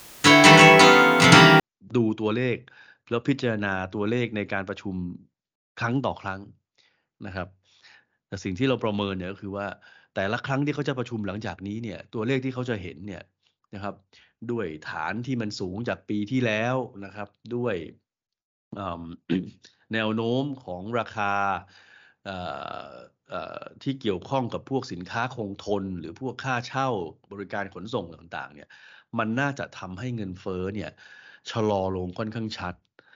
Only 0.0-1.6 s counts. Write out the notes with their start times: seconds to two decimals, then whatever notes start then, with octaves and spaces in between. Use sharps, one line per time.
0.24 D3 E4 C#5 G5
0.44 D#3 E3 G3 A3 A4 B4
0.57 B4 C#5 E5
0.79 B3 C#4 D#4 F4
1.20 F2 C3 F3
1.32 D#3 E3 G3 A#3 C#4 A#4